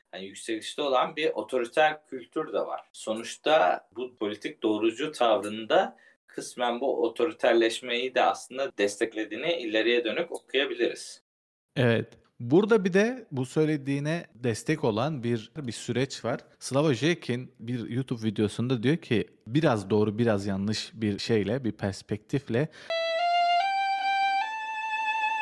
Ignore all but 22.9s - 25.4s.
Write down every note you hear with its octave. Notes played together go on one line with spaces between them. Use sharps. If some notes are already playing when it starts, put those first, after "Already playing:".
Already playing: E5
F5
G5
G5
A5